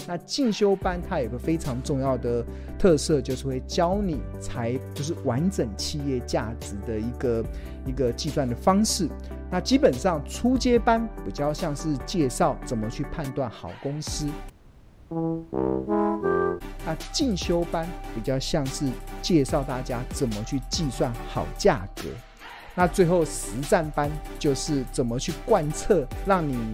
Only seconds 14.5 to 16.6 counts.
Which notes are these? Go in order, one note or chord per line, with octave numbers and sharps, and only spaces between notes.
E3
C2
G#3 E4
F2 G4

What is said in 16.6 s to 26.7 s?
那进修班比较像是介绍大家怎么去计算好价格。那最后实战班就是怎么去贯彻，让你